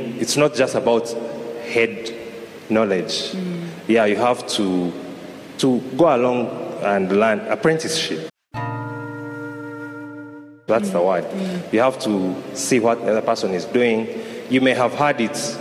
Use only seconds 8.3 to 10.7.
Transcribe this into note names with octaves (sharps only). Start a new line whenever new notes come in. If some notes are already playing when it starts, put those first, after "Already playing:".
A#2 C#3 D4 A#4 D#5 A5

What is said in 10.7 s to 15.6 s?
That's the word. You have to see what the other person is doing. You may have heard it